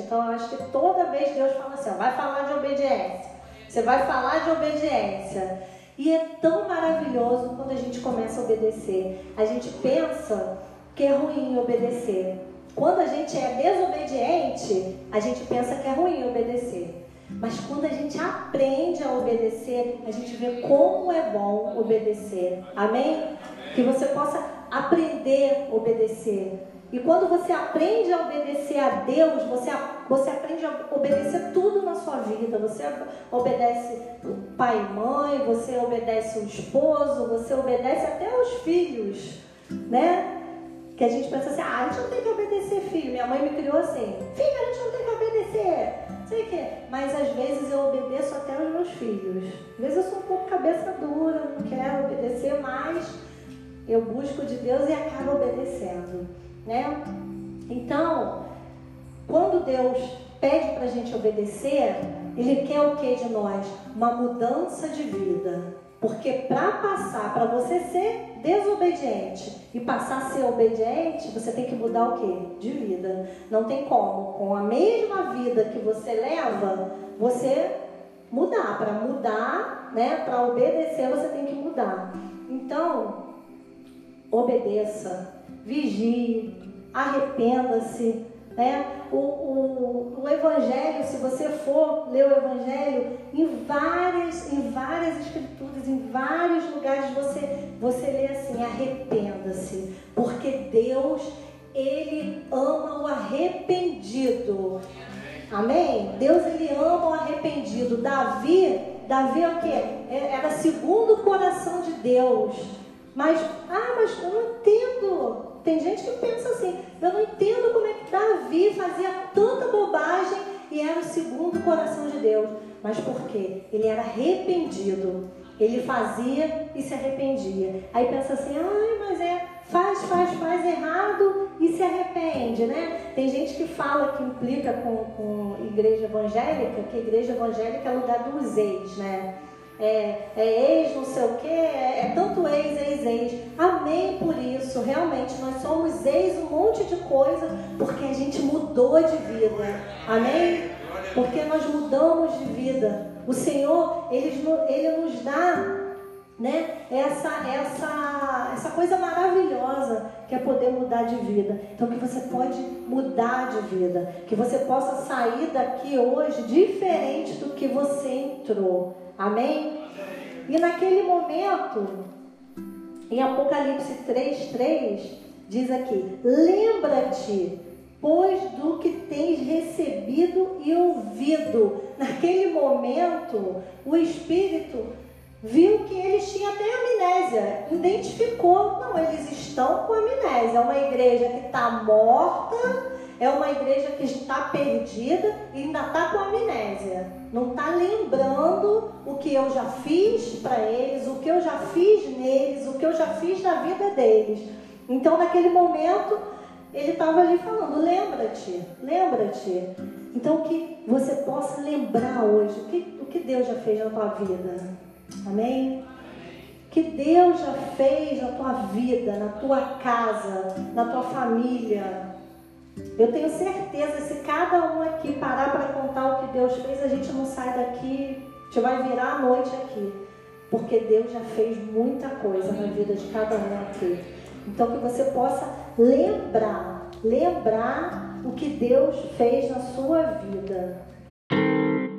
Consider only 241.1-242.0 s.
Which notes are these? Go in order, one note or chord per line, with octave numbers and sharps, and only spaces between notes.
D#3 G3 C4 A4